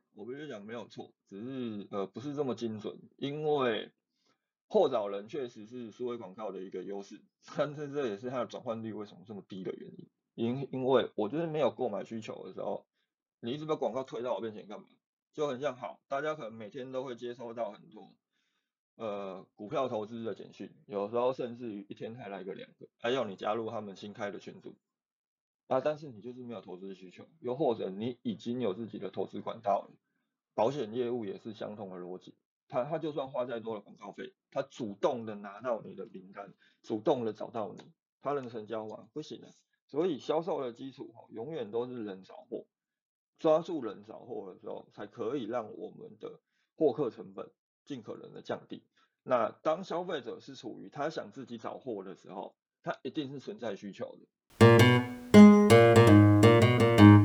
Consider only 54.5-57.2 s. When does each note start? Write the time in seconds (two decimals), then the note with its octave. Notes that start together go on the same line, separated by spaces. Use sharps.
54.61 A#2
54.79 B2
55.34 G#3
55.70 A#2
55.96 A#2
56.07 G#2
56.43 A#2
56.62 B2
56.80 A#2
56.98 G#2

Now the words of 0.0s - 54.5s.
我必须讲没有错，只是呃不是这么精准，因为货找人确实是数位广告的一个优势，但是这也是它的转换率为什么这么低的原因，因因为我就是没有购买需求的时候，你一直把广告推到我面前干嘛？就很像好，大家可能每天都会接收到很多。呃，股票投资的简讯，有时候甚至于一天还来个两个，还要你加入他们新开的群组啊。但是你就是没有投资需求，又或者你已经有自己的投资管道了，保险业务也是相同的逻辑。他他就算花再多的广告费，他主动的拿到你的名单，主动的找到你，他能成交吗？不行的。所以销售的基础哈，永远都是人找货，抓住人找货的时候，才可以让我们的获客成本。尽可能的降低。那当消费者是处于他想自己找货的时候，他一定是存在需求的，